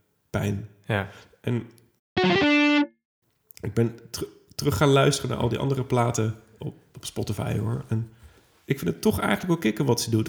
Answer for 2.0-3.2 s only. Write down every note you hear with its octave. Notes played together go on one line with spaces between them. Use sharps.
F#4
F#3
F4
G4
D4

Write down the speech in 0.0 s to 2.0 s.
pijn. Ja. En